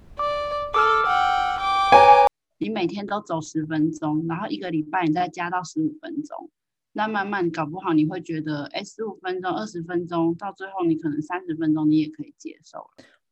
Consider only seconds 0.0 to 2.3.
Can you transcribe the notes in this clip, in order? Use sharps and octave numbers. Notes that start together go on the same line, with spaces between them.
D5 D6
A4 D6 E6 F6
F#5 G5
G5 D6
B4 C#5 G#5 A#5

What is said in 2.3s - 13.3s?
你每天都走十分钟，然后一个礼拜你再加到十五分钟，那慢慢搞不好你会觉得，哎，十五分钟、二十分钟，到最后你可能三十分钟你也可以接受了。